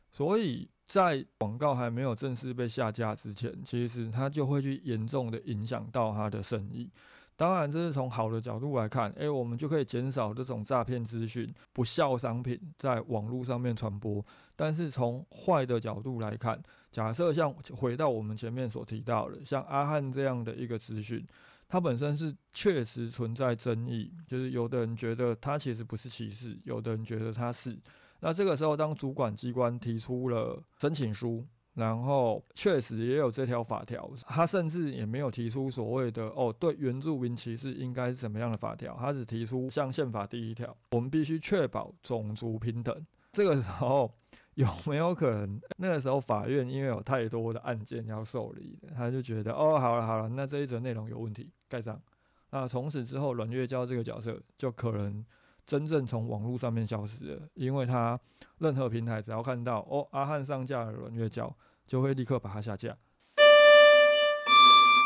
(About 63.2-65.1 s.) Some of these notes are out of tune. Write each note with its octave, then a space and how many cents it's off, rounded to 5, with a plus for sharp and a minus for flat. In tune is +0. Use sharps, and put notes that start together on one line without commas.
D5 +10
D6 +5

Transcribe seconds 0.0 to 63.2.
所以。在广告还没有正式被下架之前，其实它就会去严重的影响到它的生意。当然，这是从好的角度来看，诶，我们就可以减少这种诈骗资讯、不孝商品在网络上面传播。但是从坏的角度来看，假设像回到我们前面所提到的，像阿汉这样的一个资讯，它本身是确实存在争议，就是有的人觉得它其实不是歧视，有的人觉得它是。那这个时候，当主管机关提出了申请书，然后确实也有这条法条，他甚至也没有提出所谓的哦，对原住民歧视应该是怎么样的法条，他只提出像宪法第一条，我们必须确保种族平等。这个时候有没有可能？那个时候法院因为有太多的案件要受理，他就觉得哦，好了好了，那这一则内容有问题，盖章。那从此之后，阮月娇这个角色就可能。真正从网络上面消失了，因为他任何平台只要看到哦阿汉上架了软月胶，就会立刻把它下架。